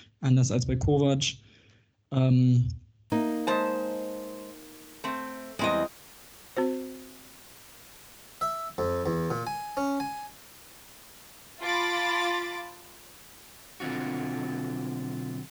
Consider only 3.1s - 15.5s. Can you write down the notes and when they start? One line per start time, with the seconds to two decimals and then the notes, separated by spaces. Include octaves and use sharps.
3.12 A#3 D#4
3.47 G#3 C5 A5
5.04 A3 C4
5.59 E2 G3 G#3 C4 D#5
6.57 C4 F#4 C5
8.41 E5
8.78 F2
9.06 E2
9.31 A#2
9.47 G#5
9.77 C#4
10.00 G#5
11.60 F4 A5 B5 D6 A6
13.80 B1 D3 C4 F4 F#4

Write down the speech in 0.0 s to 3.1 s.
anders als bei Kovac. Ähm,